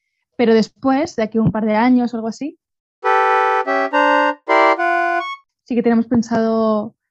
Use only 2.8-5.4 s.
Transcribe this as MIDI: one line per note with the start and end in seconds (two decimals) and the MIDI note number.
3.04 3.61 67
3.04 3.61 69
3.04 3.61 71
3.67 3.86 61
3.67 3.86 67
3.67 3.86 76
3.93 4.29 62
3.93 4.29 72
3.93 4.29 82
4.49 4.72 64
4.49 4.72 67
4.49 4.72 70
4.49 4.72 74
4.49 4.72 84
4.78 5.18 65
4.78 5.18 78
5.20 5.33 85